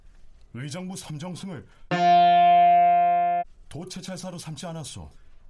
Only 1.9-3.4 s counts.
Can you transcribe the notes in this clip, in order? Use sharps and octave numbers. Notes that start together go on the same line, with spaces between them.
F3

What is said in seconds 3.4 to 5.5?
도채찰사로 삼지 않았소.